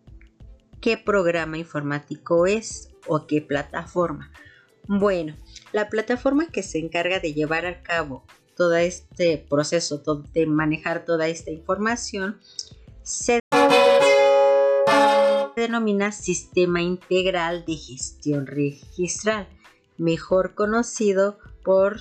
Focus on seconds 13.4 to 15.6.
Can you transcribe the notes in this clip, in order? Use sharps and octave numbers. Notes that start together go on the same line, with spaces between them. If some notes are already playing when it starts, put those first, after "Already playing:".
A#3 C#4
F#3 A#3 B4
C#4 G#4 B4
G#3 C#4